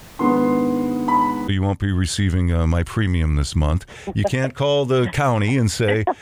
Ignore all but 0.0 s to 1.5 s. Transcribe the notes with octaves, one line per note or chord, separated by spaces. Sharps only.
G#2 D#3 G#3 B3 D4 C6
B5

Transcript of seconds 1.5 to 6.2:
you won't be receiving uh, my premium this month. You can't call the county and say,